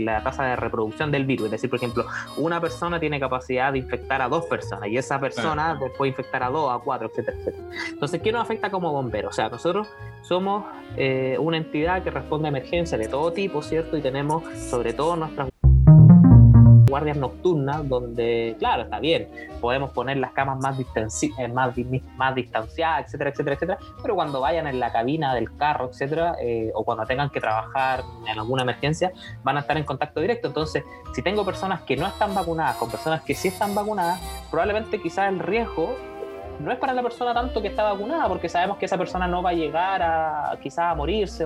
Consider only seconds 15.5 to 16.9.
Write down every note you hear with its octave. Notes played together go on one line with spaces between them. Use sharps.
C2
D#3
A#2
F3
C4
C2 A#2 A#3
A#2 A#3
A#2